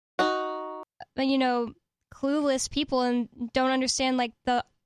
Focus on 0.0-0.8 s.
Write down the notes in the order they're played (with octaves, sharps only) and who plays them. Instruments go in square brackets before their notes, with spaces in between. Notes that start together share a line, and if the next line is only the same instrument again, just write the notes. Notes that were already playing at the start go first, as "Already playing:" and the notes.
[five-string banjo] D#4 F#4